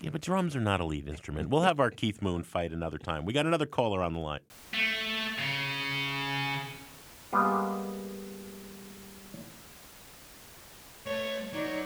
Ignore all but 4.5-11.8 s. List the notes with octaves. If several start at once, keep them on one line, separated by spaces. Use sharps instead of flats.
A3
C#3
G3 G#3 A#3 B3 F4
A3 C#5
F#3 D#4 C#5 D5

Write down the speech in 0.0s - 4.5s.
Yeah, but drums are not a lead instrument. We'll have our Keith Moon fight another time. We got another caller on the line.